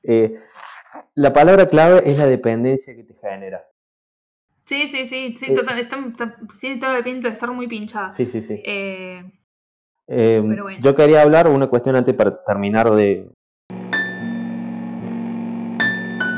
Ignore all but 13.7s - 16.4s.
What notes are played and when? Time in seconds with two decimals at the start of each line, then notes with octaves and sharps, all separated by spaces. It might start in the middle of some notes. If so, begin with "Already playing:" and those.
Already playing: A#2 F#3 A#3
13.93 A6
14.20 A#2 F#3 A#3
15.00 A#2 F#3 A#3
15.80 A#2 F#3 A#3 A6
16.20 F#6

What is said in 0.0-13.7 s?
Eh, la palabra clave es la dependencia que te genera. Sí, sí, sí. sí Eh. total- está, está- tiene toda la pinta de estar muy pinchada. Sí, sí, sí. Eh, Eh, pero bueno. Yo quería hablar una cuestión antes para terminar de